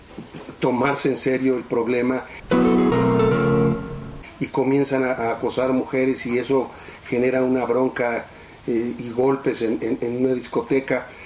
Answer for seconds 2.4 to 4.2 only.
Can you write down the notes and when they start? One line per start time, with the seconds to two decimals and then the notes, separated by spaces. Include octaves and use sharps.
2.51 F#3 B3 E4 B4
2.65 A4
2.78 G#4
2.91 B2 F#3 A3 C4 A#4
3.19 A4
3.31 C#3 F3 A3 C#4 A#4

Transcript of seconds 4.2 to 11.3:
y comienzan a, acosar mujeres y eso genera una bronca eh, y golpes en, en, una discoteca,